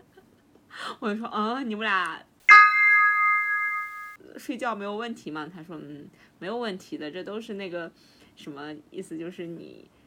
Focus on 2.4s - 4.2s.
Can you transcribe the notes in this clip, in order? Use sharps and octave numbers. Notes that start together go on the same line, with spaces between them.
D#6 G#6 C7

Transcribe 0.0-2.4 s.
我就说，嗯，你们俩